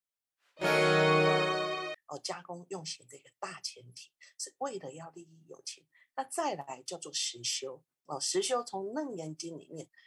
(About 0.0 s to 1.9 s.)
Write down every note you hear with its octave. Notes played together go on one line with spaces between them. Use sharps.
D#3 F#3 A3 C#4 F#4 D#5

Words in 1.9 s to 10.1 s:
哦加工用刑的一个大前提，是为了要利益有情。那再来叫做实修哦，实修从楞严经里面